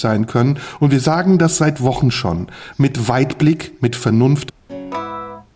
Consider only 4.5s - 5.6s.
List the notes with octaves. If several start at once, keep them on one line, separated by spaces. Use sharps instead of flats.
C#3 F#3 C#4
G#2 B3 E4 B4 E5 D6